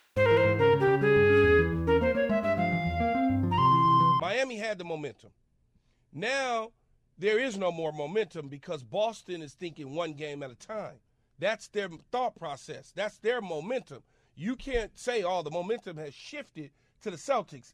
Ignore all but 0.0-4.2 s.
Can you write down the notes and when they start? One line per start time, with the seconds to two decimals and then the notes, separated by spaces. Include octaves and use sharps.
0.16 G#2 C5
0.26 A#4
0.31 E3
0.37 C5
0.45 G#2
0.59 C#3 A#4
0.73 C#3
0.80 G4
0.87 C#3
1.01 G3 G#4
1.16 G2
1.30 C#4
1.44 E2
1.58 E3
1.72 E2
1.87 C#4 A#4
2.01 A#3 C5
2.15 A#3 C#5
2.29 G#3 E5
2.43 G2 E5
2.57 F3 F5
2.72 E3
2.86 E2
3.00 A#3
3.15 C4
3.30 G2
3.43 F3
3.51 A#5
3.58 C3 C6
3.72 E3
3.85 C3
4.00 E3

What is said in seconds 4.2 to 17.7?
Miami had the momentum. Now there is no more momentum because Boston is thinking one game at a time. That's their thought process. That's their momentum. You can't say, oh, the momentum has shifted to the Celtics.